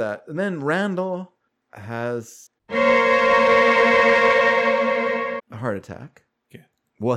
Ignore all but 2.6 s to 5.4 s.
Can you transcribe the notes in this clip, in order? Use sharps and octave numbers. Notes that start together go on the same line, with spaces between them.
A#3 A#4 C5 C#5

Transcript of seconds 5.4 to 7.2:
a heart attack Okay. while